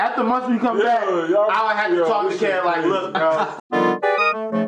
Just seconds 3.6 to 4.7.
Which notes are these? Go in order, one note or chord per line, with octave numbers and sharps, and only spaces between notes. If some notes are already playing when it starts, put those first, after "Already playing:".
D3 D#3 F3 G3 B3 F4
G4 G#4 B4 D5
G#3 A#4 D#6
A3
G#2 C#3 F3 A3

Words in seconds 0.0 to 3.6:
After months we come Yeah, back, y'all- I would have to talk to this shit Kev like, look, bro.